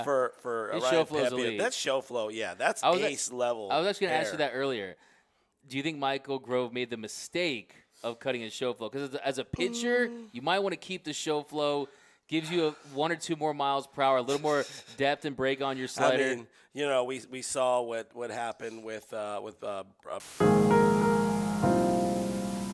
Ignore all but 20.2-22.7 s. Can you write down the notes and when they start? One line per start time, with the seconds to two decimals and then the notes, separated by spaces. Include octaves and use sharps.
20.40 A#1 G#2 D#3 A#3 G#4
20.71 A#4
21.01 A#4
21.62 C2 A#2 F3 C4 D#4 F4